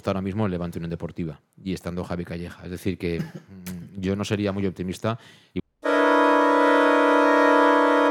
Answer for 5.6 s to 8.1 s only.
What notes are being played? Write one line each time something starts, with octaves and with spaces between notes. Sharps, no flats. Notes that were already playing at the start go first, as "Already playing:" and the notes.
D4 E4 A#4 B4 C#5 D#5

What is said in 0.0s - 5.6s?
está ahora mismo el Levante Unión Deportiva y estando Javi Calleja. Es decir, que mm, yo no sería muy optimista y